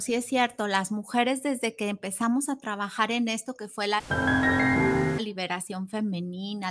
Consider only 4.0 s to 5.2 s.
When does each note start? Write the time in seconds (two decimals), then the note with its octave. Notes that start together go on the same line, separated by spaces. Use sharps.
4.10 F1 G6
4.27 G#6
4.43 F1 A#6
4.59 C7
4.76 D#2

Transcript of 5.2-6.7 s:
liberación femenina,